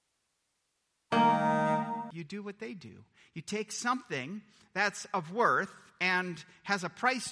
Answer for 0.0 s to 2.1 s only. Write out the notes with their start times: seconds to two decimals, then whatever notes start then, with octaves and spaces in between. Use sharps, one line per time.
1.12 D#3 G3 A3 A#3 G5 A#5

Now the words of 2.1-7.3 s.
you do what they do. You take something that's of worth and has a price